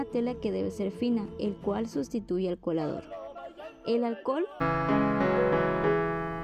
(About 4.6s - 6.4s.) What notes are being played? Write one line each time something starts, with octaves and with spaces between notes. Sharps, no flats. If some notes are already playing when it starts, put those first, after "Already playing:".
Already playing: C#3 E3 C#4
G#3 C#4
F#3
B4
E3
E3 G#4